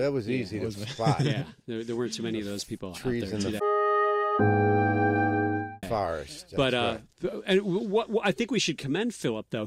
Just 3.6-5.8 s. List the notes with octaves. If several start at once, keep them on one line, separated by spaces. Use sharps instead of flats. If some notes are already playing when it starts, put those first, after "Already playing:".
G#4 D#5
E2 G#2 A#3 G5